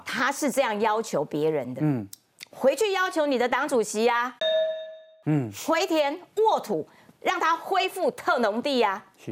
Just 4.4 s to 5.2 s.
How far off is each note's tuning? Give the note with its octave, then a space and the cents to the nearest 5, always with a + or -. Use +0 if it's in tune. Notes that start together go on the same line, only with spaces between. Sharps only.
D#5 +40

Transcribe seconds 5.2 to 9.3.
嗯，回填沃土。让他恢复特农地呀！